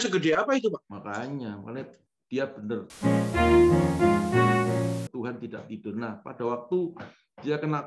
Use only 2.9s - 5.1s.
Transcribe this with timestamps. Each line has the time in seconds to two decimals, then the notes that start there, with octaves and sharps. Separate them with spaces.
3.02 A#2 F3 G#3 C#4
3.35 D#2 D#3 A#3 F4
3.67 F2 D#3 A#3 C#4
4.00 G#2 F3 G#3 F4
4.33 A#2 G#3 C#4 F#4
4.65 A#2 F3 A#3 C#4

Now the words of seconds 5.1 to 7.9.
Tuhan tidak tidur. Nah, pada waktu dia kena